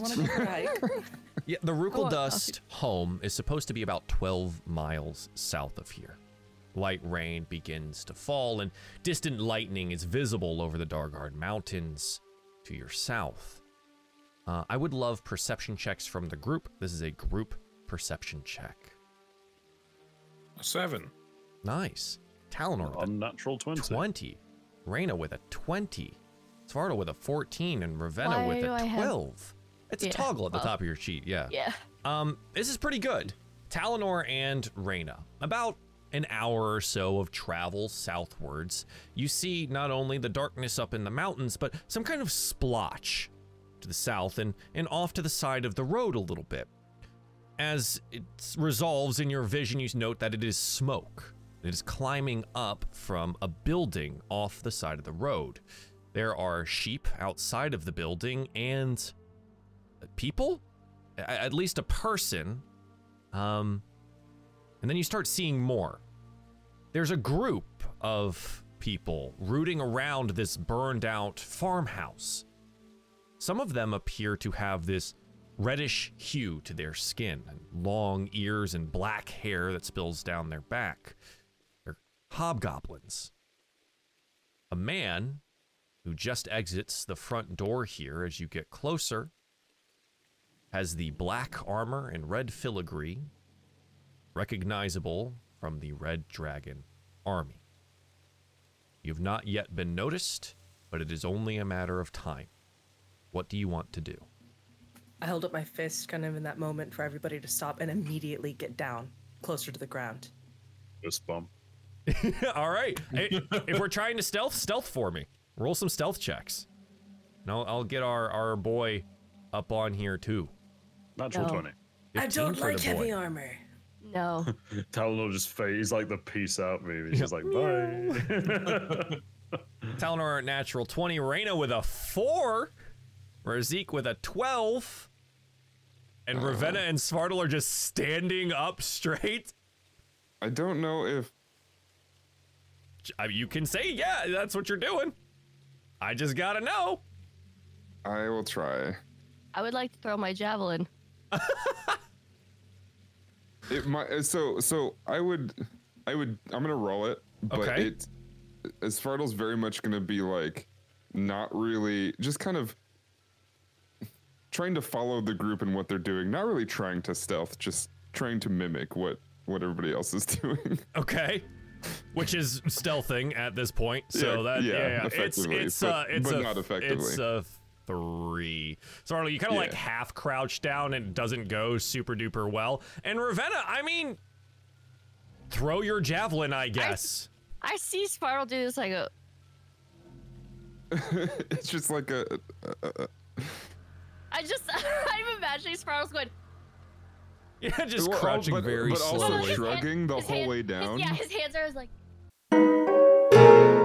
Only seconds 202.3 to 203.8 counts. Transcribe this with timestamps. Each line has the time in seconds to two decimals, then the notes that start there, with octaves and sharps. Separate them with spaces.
202.52 D#4 B4
202.87 G4 C#5
203.32 B2 F3 A3 G#4 A#4 G#5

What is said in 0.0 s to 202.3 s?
want to go for a hike? Yeah, the Rukel want Dust home is supposed to be about 12 miles south of here. Light rain begins to fall, and distant lightning is visible over the Dargaard Mountains to your south. Uh, I would love perception checks from the group. This is a group perception check. A seven. Nice. Talinor with a Unnatural 20. 20. Reyna with a 20. Svartal with a 14 and Ravenna Why with do a I have- 12. It's a Yeah, toggle at the well. top of your sheet, yeah. Yeah. Um, this is pretty good. Talinor and Reyna. About an hour or so of travel southwards, you see not only the darkness up in the mountains, but some kind of splotch to the south and, and off to the side of the road a little bit. As it resolves in your vision, you note that it is smoke. It is climbing up from a building off the side of the road. There are sheep outside of the building and people at least a person. Um, and then you start seeing more. There's a group of people rooting around this burned out farmhouse. Some of them appear to have this reddish hue to their skin, and long ears and black hair that spills down their back. They're hobgoblins. A man who just exits the front door here as you get closer has the black armor and red filigree, recognizable from the Red Dragon army. You've not yet been noticed, but it is only a matter of time. What do you want to do? I held up my fist kind of in that moment for everybody to stop and immediately get down closer to the ground. Fist bump. All right. Hey, if we're trying to stealth, stealth for me. Roll some stealth checks. And I'll, I'll get our, our boy up on here too. Natural No. 20. I don't like heavy boy. armor. No. Talinor just fade. He's like the peace out movie. He's just like, bye. Talinor natural 20, Reyna with a 4, Razik with a 12, and uh-huh. Ravenna and Svartal are just standing up straight. I don't know if I mean, you can say, yeah, that's what you're doing. I just gotta know. I will try. I would like to throw my javelin. It might. So so I would, I would. I'm gonna roll it, but Okay. it, as Fartle's very much gonna be like, not really, just kind of trying to follow the group and what they're doing. Not really trying to stealth, just trying to mimic what what everybody else is doing. Okay. which is stealthing at this point. So Yeah, that yeah, yeah, yeah. it's it's but- uh it's but a, not effectively. It's a three. So Arlo, you kind of like half crouch down and it doesn't go super duper well. And Ravenna, I mean, throw your javelin, I guess. I see Spiral do this. I go, it's just like a, uh, uh, uh. I just, I'm imagining Sparrow's going. yeah, just Well, crouching but- very but also slowly. his hand- shrugging the whole hand- way his- down. yeah, his hands are like.